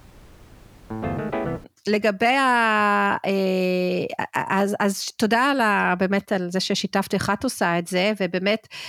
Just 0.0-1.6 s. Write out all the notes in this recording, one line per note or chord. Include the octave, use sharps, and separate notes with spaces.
A2
G1 E2 A3 F4 C5
D#3 G#3 A3
A3 B3 C#4 E4 G4 G#4
C2 E3 B3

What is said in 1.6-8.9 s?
uh, לגבי ה... Uh, אז, אז תודה על ה, באמת על זה ששיתפת איך את עושה את זה, ובאמת